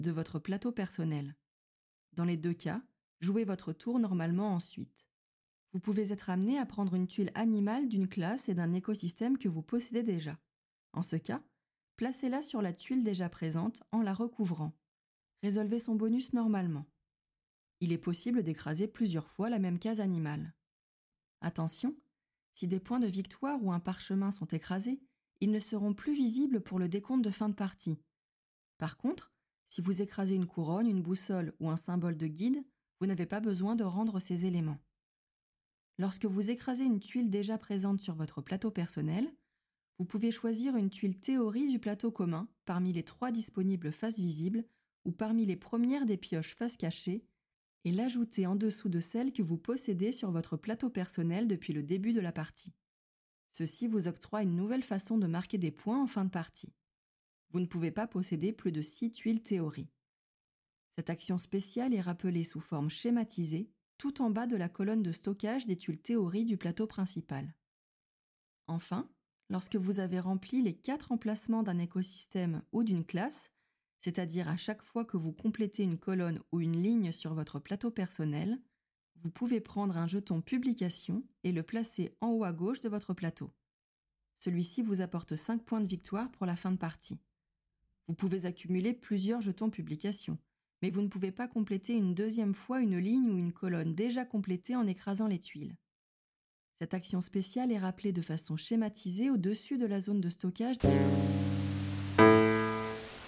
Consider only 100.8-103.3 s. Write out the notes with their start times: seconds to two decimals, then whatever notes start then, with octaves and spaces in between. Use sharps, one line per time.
100.84 G2 C#3
102.18 A2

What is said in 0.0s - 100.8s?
de votre plateau personnel. Dans les deux cas, jouez votre tour normalement ensuite. Vous pouvez être amené à prendre une tuile animale d'une classe et d'un écosystème que vous possédez déjà. En ce cas, placez-la sur la tuile déjà présente en la recouvrant. Résolvez son bonus normalement. Il est possible d'écraser plusieurs fois la même case animale. Attention, si des points de victoire ou un parchemin sont écrasés, ils ne seront plus visibles pour le décompte de fin de partie. Par contre, si vous écrasez une couronne, une boussole ou un symbole de guide, vous n'avez pas besoin de rendre ces éléments. Lorsque vous écrasez une tuile déjà présente sur votre plateau personnel, vous pouvez choisir une tuile théorie du plateau commun parmi les trois disponibles faces visibles ou parmi les premières des pioches face cachée et l'ajouter en dessous de celle que vous possédez sur votre plateau personnel depuis le début de la partie. Ceci vous octroie une nouvelle façon de marquer des points en fin de partie. Vous ne pouvez pas posséder plus de 6 tuiles théorie. Cette action spéciale est rappelée sous forme schématisée tout en bas de la colonne de stockage des tuiles théorie du plateau principal. Enfin, lorsque vous avez rempli les quatre emplacements d'un écosystème ou d'une classe, c'est-à-dire à chaque fois que vous complétez une colonne ou une ligne sur votre plateau personnel, vous pouvez prendre un jeton publication et le placer en haut à gauche de votre plateau. Celui-ci vous apporte 5 points de victoire pour la fin de partie. Vous pouvez accumuler plusieurs jetons publication, mais vous ne pouvez pas compléter une deuxième fois une ligne ou une colonne déjà complétée en écrasant les tuiles. Cette action spéciale est rappelée de façon schématisée au-dessus de la zone de stockage